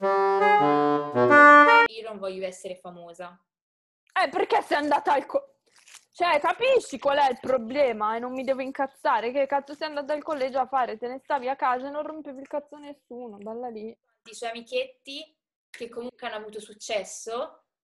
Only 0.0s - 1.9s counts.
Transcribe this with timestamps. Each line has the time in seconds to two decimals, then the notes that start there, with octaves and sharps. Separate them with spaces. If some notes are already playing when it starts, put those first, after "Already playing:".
0.02 G3
0.40 G#4
0.60 D3
1.15 B2
1.30 D4
1.67 A#4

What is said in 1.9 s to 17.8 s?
io non voglio essere famosa. Eh, perché sei andata al... Co- cioè, capisci qual è il problema e non mi devo incazzare? Che cazzo sei andata al collegio a fare? Te ne stavi a casa e non rompevi il cazzo a nessuno, balla lì. I suoi amichetti che comunque hanno avuto successo